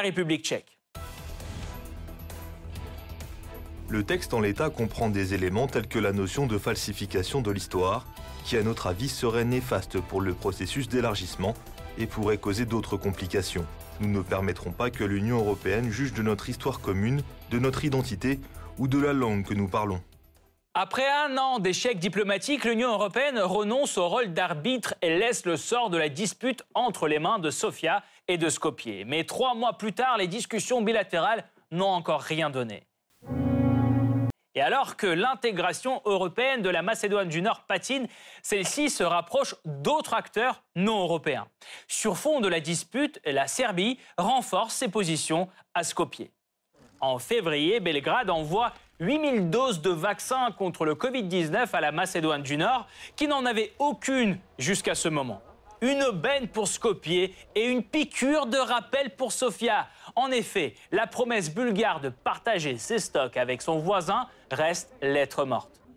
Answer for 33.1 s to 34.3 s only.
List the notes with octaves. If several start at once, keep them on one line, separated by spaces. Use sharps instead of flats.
F2 A#2 C#3 B3 C#4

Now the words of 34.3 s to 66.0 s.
Et alors que l'intégration européenne de la Macédoine du Nord patine, celle-ci se rapproche d'autres acteurs non européens. Sur fond de la dispute, la Serbie renforce ses positions à Skopje. En février, Belgrade envoie 8000 doses de vaccins contre le Covid-19 à la Macédoine du Nord, qui n'en avait aucune jusqu'à ce moment. Une aubaine pour Skopje et une piqûre de rappel pour Sofia. En effet, la promesse bulgare de partager ses stocks avec son voisin reste lettre morte.